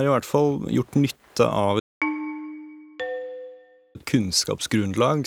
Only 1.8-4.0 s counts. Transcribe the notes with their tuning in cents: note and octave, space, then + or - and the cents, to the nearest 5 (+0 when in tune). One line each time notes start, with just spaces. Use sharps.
D#4 -35 A5 +0
B4 +40 F#5 +0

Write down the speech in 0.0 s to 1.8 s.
i hvert fall gjort nytte av